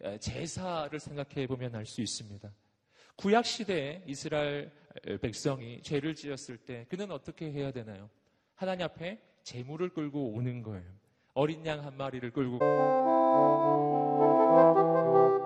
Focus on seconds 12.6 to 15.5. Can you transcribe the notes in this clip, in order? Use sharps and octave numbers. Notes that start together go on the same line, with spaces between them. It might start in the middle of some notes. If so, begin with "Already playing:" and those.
Already playing: D3 C5
C4
E4
D3
D3
C4
E4 A4
A4
E3
C5
E3 G4
C5
C3
G4